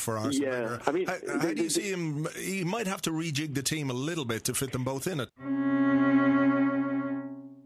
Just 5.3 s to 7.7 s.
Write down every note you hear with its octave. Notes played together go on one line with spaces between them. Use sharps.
C3 C#4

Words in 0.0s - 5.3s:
for Arsenal. Yeah, I mean, how, how do you see him? He might have to rejig the team a little bit to fit them both in at